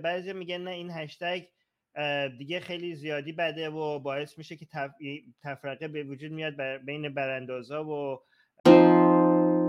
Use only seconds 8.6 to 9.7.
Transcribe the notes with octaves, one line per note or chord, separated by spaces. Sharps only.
F3 C4 D#4